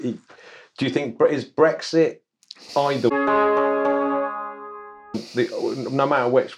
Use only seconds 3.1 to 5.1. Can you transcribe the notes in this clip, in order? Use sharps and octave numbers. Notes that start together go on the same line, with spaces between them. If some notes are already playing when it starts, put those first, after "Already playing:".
Already playing: C#4 G#4
G#3
C#4
C#4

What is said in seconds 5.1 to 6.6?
the, no matter which